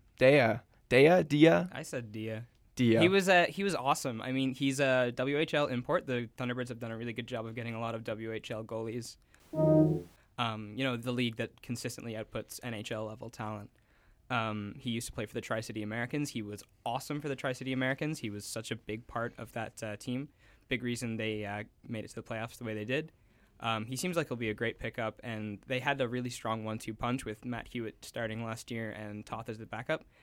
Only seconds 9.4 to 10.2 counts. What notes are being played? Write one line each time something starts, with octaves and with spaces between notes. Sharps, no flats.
F2 D#3 F#3 D#4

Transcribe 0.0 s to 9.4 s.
Dea? Dea? Dia? I said Dia. Dia. He was uh, he was awesome. I mean, he's a WHL import. The Thunderbirds have done a really good job of getting a lot of WHL goalies.